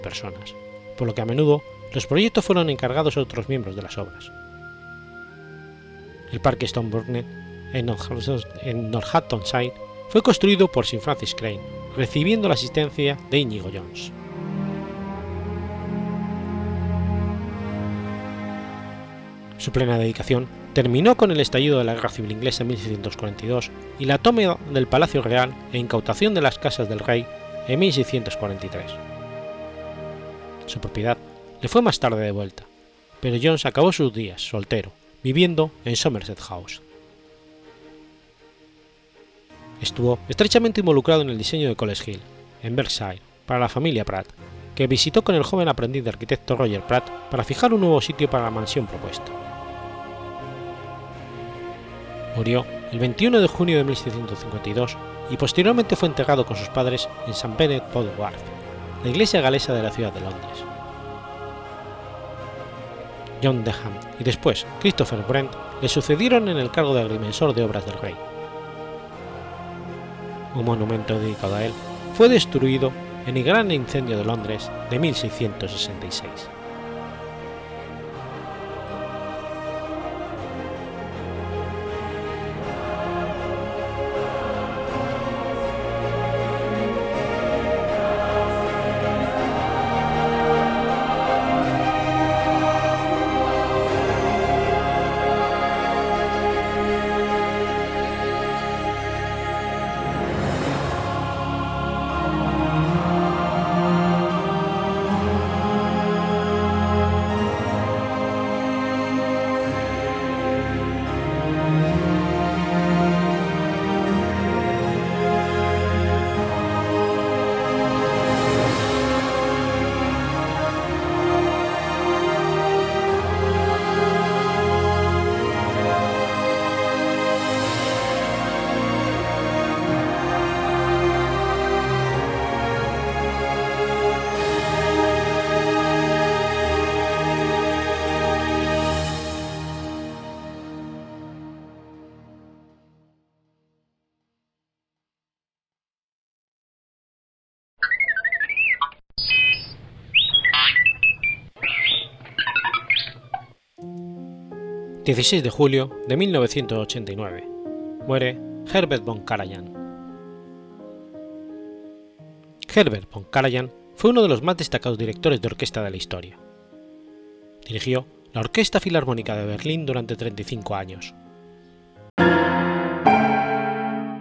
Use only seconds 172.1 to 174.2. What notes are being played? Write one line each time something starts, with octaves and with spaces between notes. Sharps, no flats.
F2 E3 F4 A#5 G#6 A6
C#3 A3 G5 D7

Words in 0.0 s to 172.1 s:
personas, por lo que a menudo los proyectos fueron encargados a otros miembros de las obras el Parque Stone Burnett en Northamptonshire fue construido por Sir Francis Crane, recibiendo la asistencia de Inigo Jones. Su plena dedicación terminó con el estallido de la Guerra Civil Inglesa en 1642 y la toma del Palacio Real e incautación de las casas del rey en 1643. Su propiedad le fue más tarde devuelta, pero Jones acabó sus días soltero, viviendo en Somerset House. Estuvo estrechamente involucrado en el diseño de College Hill, en Berkshire, para la familia Pratt, que visitó con el joven aprendiz de arquitecto Roger Pratt para fijar un nuevo sitio para la mansión propuesta. Murió el 21 de junio de 1652 y posteriormente fue enterrado con sus padres en St. Bennet Wharf, la iglesia galesa de la ciudad de Londres. John Deham y después Christopher Brent le sucedieron en el cargo de agrimensor de obras del rey. un monumento dedicado a él, fue destruido en el Gran Incendio de Londres de 1666. 16 de julio de 1989. Muere Herbert von Karajan. Herbert von Karajan fue uno de los más destacados directores de orquesta de la historia. Dirigió la Orquesta Filarmónica de Berlín durante 35 años.